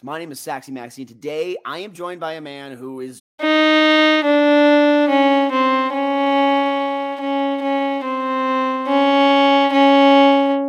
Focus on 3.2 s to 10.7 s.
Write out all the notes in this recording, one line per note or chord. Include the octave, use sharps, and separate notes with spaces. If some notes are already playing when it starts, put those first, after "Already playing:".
D#4
D4
C#4
C4
C#4
C#4
C#4
C4
C#4
C#4